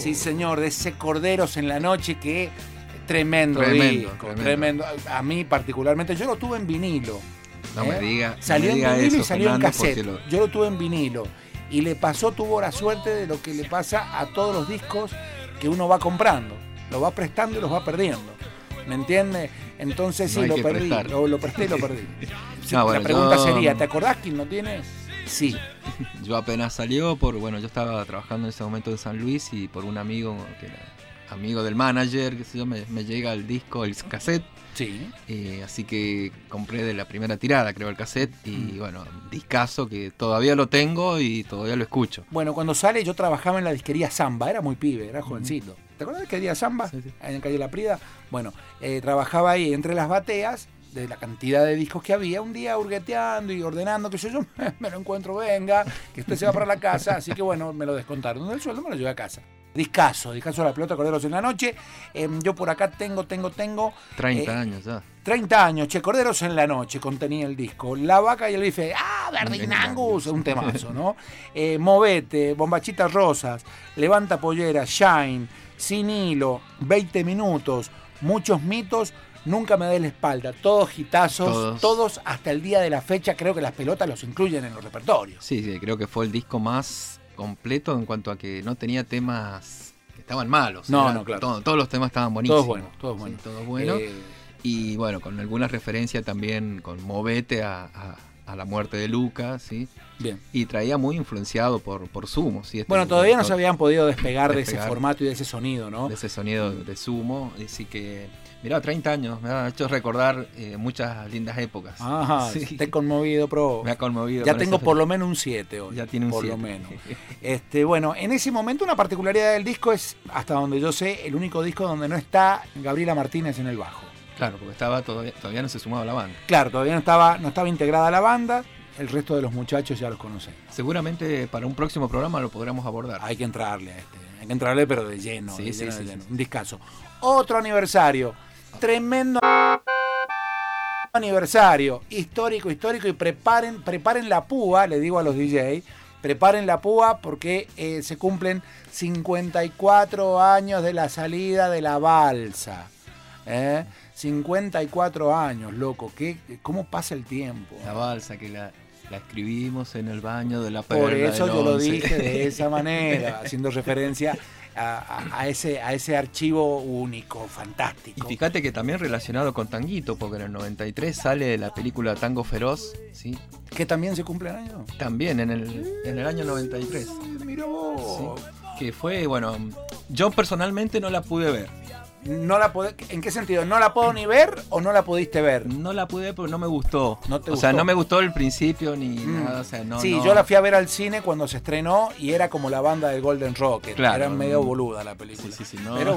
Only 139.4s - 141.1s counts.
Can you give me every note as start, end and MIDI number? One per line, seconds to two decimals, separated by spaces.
139.42 139.74 60
139.42 139.74 68
139.42 139.74 70
139.42 139.74 78
139.42 139.74 85
139.42 139.74 88
139.88 140.24 72
139.88 140.24 79
139.88 140.24 90
140.29 141.04 79
140.29 141.04 81
140.29 141.04 86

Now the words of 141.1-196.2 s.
aniversario, histórico, histórico y preparen, preparen la púa, le digo a los DJ, preparen la púa porque eh, se cumplen 54 años de la salida de la balsa. ¿eh? 54 años, loco, ¿qué, ¿cómo pasa el tiempo? La balsa que la, la escribimos en el baño de la Por eso del yo lo dije de esa manera, haciendo referencia a, ese, a ese archivo único, Y fantástico. fíjate que también relacionado con Tanguito, porque en el 93 sale la película Tango Feroz, ¿sí? Que también se cumple el año. También en el, en el año 93. Mira vos. ¿sí? Que fue, bueno, yo personalmente no la pude ver. No la ¿En qué sentido? ¿No la puedo ni ver o no la pudiste ver? No la pude ver porque no me gustó. ¿No te o sea, no me gustó el principio ni Mm. nada. O sea, no, sí, no. yo la fui a ver al cine cuando se estrenó y era como la banda de Golden Rocket. Claro. Era medio boluda la película. Sí, sí, sí, no. Pero